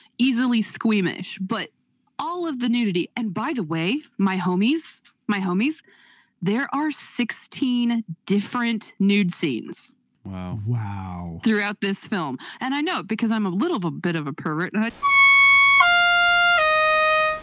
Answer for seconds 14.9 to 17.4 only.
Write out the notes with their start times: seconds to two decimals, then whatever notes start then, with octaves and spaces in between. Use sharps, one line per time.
15.05 C#6
15.81 F5
16.58 D#5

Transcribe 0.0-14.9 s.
easily squeamish, but all of the nudity. And by the way, my homies, my homies, there are 16 different nude scenes Wow. wow. throughout this film. And I know it because I'm a little a bit of a pervert and I